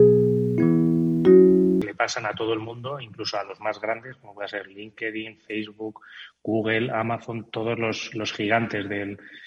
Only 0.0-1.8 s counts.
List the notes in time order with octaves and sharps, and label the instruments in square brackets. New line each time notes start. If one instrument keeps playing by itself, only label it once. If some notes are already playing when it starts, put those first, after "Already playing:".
Already playing: [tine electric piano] B2 F#3 B3 [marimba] G#4
[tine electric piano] E3 B3 E4
[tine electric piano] F#3 C#4 E4 [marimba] F#4